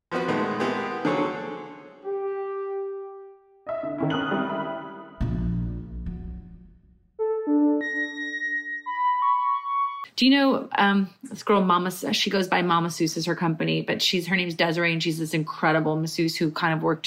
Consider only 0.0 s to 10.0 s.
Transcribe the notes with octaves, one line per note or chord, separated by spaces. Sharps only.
F3 B3 C4 F#4 B4
A#2 D#3 G#3 A3 B3
G#3 B3 C4 E4 G4 G#4
D3 F#3 G#4 A4 C5 C#5
G4
D#5 E5
D3
D#3 C#4 E4
C#4 A#4 D#6 F6 F#6 F#7
G3 C4 E4
E5 B5
A#1 A#2
F#3
A4
D4
A#6
B5
C#6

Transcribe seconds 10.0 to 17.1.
Do you know um, this girl, Mama? Says she goes by Mama Seuss is her company, but she's her name's Desiree, and she's this incredible masseuse who kind of worked.